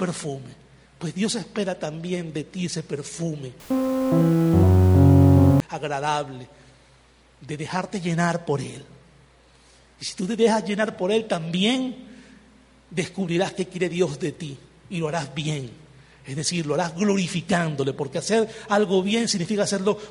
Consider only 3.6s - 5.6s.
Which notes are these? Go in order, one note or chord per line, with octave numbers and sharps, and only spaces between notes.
C4
E3
F#2
C#3
C3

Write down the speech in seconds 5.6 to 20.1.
agradable, de dejarte llenar por Él. Y si tú te dejas llenar por Él, también descubrirás qué quiere Dios de ti y lo harás bien. Es decir, lo harás glorificándole, porque hacer algo bien significa hacerlo